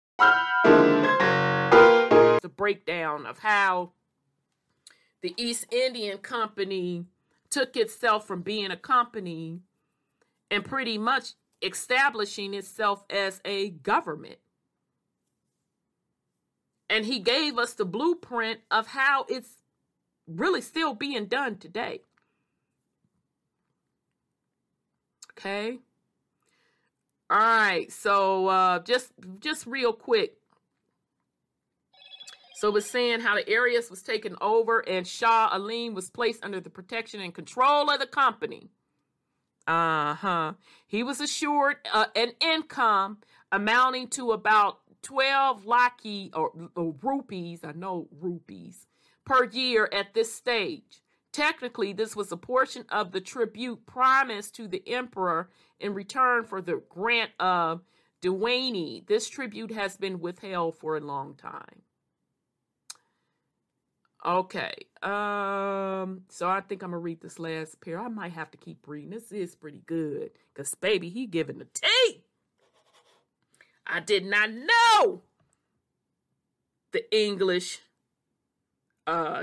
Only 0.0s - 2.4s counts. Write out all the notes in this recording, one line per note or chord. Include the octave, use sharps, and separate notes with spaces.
F#5 B5 E6 F6 G6
D3 D#3 F3 G#3 A#3 E4
C5 G#6
F#1 A#6
A#3 F4 G4 A#4 B4 F5
A#2 D#4 G#4 A#4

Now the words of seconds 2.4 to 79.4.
the breakdown of how the East Indian Company took itself from being a company and pretty much establishing itself as a government. And he gave us the blueprint of how it's really still being done today. Okay. All right. So uh, just just real quick. So it was saying how the areas was taken over and Shah Alam was placed under the protection and control of the company. Uh huh. He was assured uh, an income amounting to about 12 lakhs or, or rupees, I know rupees, per year at this stage. Technically, this was a portion of the tribute promised to the emperor in return for the grant of Diwani. This tribute has been withheld for a long time. Okay. Um, so I think I'm gonna read this last pair. I might have to keep reading. This is pretty good. Cause baby, he giving the tea. I did not know the English, uh,